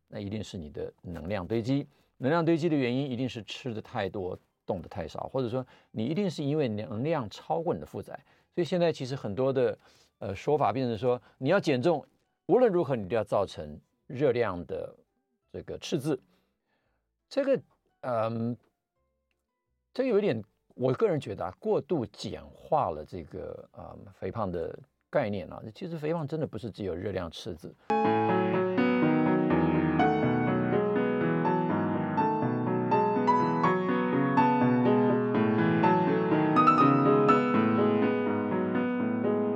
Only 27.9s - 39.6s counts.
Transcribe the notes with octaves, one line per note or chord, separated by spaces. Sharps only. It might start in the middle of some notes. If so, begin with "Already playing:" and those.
Already playing: A3 G#5
A2
F#3
F#3
B3
D#3
F#3
E2
D#3
A3 F#5
B2
F#3
G#3
B3
E3
F#3 A5
G#2
D#3
A3 A5
B2
F#3
G#3 A5
B3
B5
E3
F#3 C#6
B3
C#3
B3 A5
B2
G#3
G#3
A2
E3
F#3 A5
A3
D#3
B3 D#6
E6
C#3 D#6
G#3
B3 E6
A2
G#3
B3
G#2
F#3
B3
A2
G#3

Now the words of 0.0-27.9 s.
那一定是你的能量堆积。能量堆积的原因一定是吃的太多，动的太少，或者说你一定是因为能量超过你的负载。所以现在其实很多的呃说法变成说，你要减重，无论如何你都要造成热量的这个赤字。这个嗯，这个有点。我个人觉得啊，过度简化了这个呃肥胖的概念啊。其实肥胖真的不是只有热量赤字，